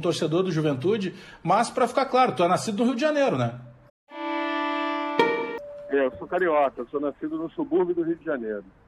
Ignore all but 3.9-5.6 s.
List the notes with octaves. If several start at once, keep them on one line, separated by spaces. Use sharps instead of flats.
D4 E4
A#4